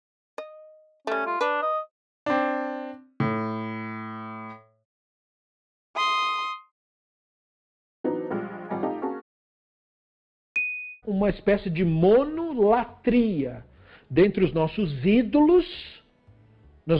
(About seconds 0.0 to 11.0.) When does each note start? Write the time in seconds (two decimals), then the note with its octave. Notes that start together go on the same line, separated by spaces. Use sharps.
0.38 D#5
1.07 G3 A3 C#4
1.26 F4
1.41 D4 B4
1.63 D#5
2.26 C4 D4
3.20 A2
5.96 C6 D#6
8.04 E3 F#3 B3 C4 D4 D#4
8.31 A#1 F3 G3 G#3
8.69 G#1 F3 G3 D#5 G#5
8.83 A3 D#4 F4 G4 D#5 A5
9.02 A#3 C#4 F#4 G#4 A5
10.56 D#7